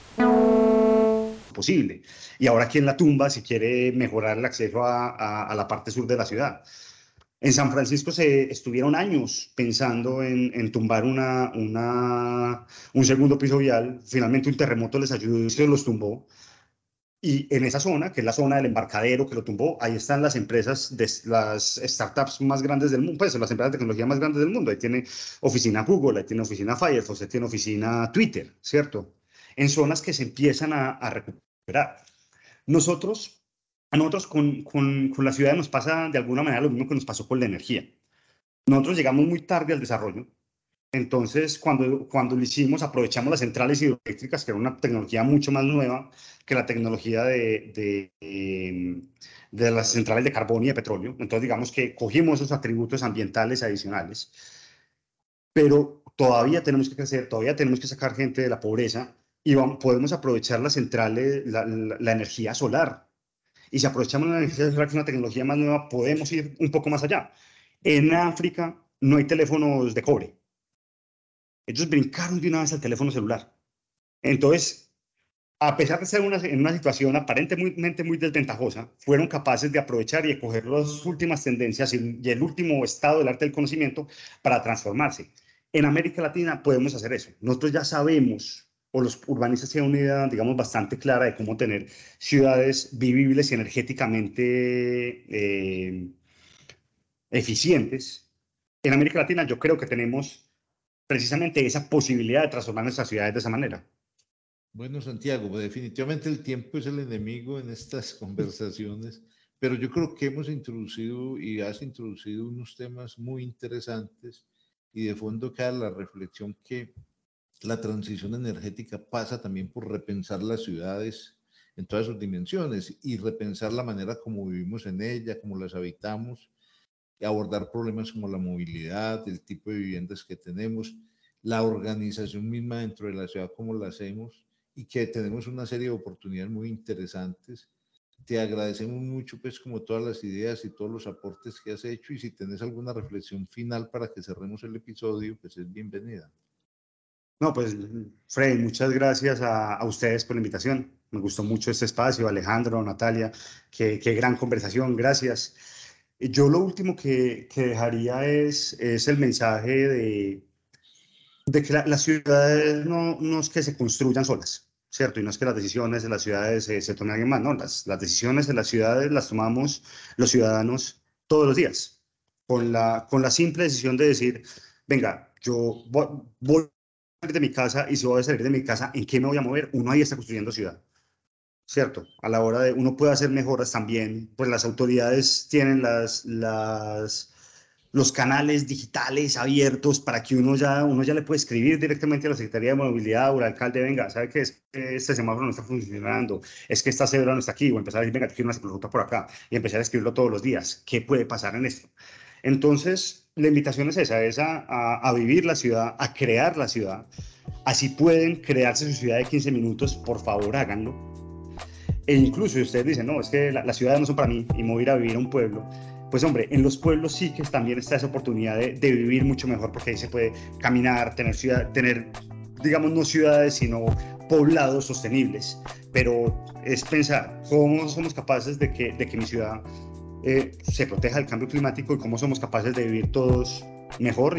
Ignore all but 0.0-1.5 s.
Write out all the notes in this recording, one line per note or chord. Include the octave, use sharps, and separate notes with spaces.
A3 B3